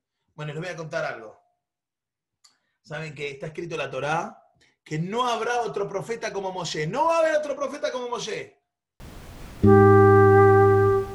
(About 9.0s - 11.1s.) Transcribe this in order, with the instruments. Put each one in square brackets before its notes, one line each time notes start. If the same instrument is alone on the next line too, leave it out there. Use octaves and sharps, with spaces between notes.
[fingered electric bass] G#2 [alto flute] G4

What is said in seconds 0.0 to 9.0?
Bueno, les voy a contar algo. Saben que está escrito en la Torá que no habrá otro profeta como Moshe. No va a haber otro profeta como Moshe.